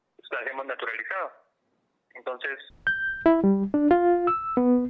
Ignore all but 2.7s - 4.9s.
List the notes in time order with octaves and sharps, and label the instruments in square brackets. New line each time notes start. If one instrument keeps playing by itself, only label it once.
[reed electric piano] G6
E4
G3
D4
F4
E6
B3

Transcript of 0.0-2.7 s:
la hemos naturalizado. Entonces,